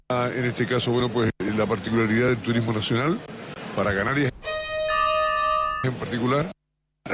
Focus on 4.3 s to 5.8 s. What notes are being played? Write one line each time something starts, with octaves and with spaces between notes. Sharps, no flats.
D#5
D6 D#6 A6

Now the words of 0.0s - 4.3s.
en este caso, bueno, pues la particularidad del turismo nacional, para Canarias